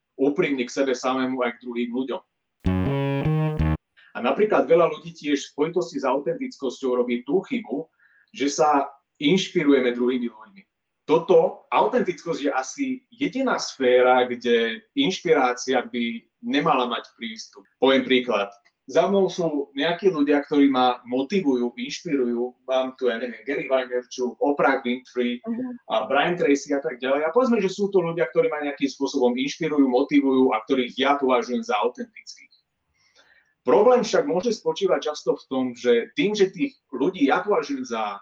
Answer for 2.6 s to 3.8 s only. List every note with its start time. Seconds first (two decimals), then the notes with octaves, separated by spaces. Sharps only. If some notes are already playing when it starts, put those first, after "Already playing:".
2.66 F#2
2.86 C#3
3.25 D#3
3.59 D#2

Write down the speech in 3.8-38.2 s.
A napríklad veľa ľudí tiež v spojitosti s autentickosťou robí tú chybu, že sa inšpirujeme druhými ľuďmi. Toto, autentickosť je asi jediná sféra, kde inšpirácia by nemala mať prístup. Poviem príklad za mnou sú nejakí ľudia, ktorí ma motivujú, inšpirujú. Mám tu, ja neviem, Gary Vaynerchuk, Oprah Winfrey, uh-huh. a Brian Tracy a tak ďalej. A povedzme, že sú to ľudia, ktorí ma nejakým spôsobom inšpirujú, motivujú a ktorých ja považujem za autentických. Problém však môže spočívať často v tom, že tým, že tých ľudí ja považujem za